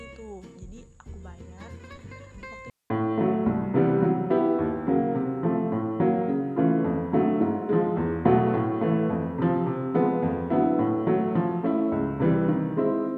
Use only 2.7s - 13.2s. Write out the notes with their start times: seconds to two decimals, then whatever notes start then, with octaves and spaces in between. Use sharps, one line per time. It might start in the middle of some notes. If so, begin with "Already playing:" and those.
2.90 A2
3.18 F#3 A3
3.46 C2
3.74 C3 E3 G3 B3
4.02 F#3
4.30 B3 E4 G4
4.59 D#2
4.87 C#3 F#3 A#3
5.15 C3
5.43 F3 A3
5.72 A2
6.00 F#3 A#3
6.28 C#3
6.56 E3 A3 C#4 F4
6.84 F2
7.12 D3 F#3 A3
7.41 G#2
7.69 F3 G#3
7.97 E2
8.25 B2 F#3 A3
8.54 A2
8.81 E3 A3
9.10 F2
9.38 C3 F3
9.66 C3
9.94 F3 G#3 B3
10.23 F2
10.50 D3 F#3 B3 E4
10.79 A2
11.07 F#3 A3
11.35 F3
11.63 A3 C#4 E4
11.92 C#2
12.20 C3 E3 G3
12.48 D#3
12.77 G#3 C4 E4